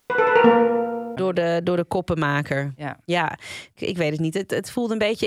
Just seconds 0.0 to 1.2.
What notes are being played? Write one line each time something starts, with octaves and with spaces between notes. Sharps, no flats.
B4
A4
B4
A#4
A#3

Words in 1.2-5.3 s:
Door, de, door de koppenmaker. Ja, ja ik, ik weet het niet. Het, het voelde een beetje.